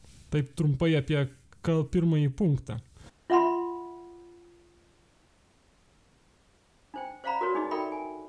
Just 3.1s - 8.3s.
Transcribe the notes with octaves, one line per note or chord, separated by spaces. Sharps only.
F4 E5 F#5 B5 C6
D4 C5 G5
C5 D5 F5 F#5 A#5 B5
F#4 A#4 B4 C#5 D5
D4 D#4 G#4 D5 D#5
A4 A#4 D5 E5 G5 B5
G#5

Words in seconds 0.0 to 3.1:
taip trumpai apie pirmąjį punktą.